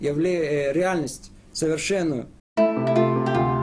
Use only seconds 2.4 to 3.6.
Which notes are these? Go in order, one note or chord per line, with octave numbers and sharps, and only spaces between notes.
A3 E4
C3
E4
A3 F4
C3
G4
D2 F4